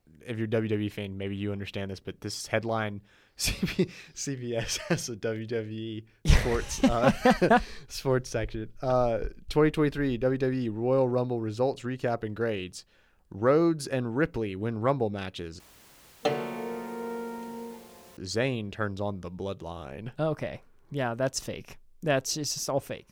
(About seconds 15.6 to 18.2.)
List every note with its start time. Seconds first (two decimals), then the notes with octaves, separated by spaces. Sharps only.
16.25 D3 F3 F#3 A3 A#3 A#4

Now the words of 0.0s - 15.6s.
if you're a WWE fan, maybe you understand this, but this headline, CB, CBS has a WWE sports uh, sports section. Uh, 2023 WWE Royal Rumble results recap and grades. Rhodes and Ripley win Rumble matches.